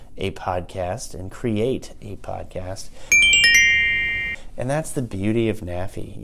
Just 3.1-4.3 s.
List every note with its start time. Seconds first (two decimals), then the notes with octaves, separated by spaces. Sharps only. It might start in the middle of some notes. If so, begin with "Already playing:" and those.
3.12 D7
3.22 G7
3.33 F7
3.44 A#6
3.55 C7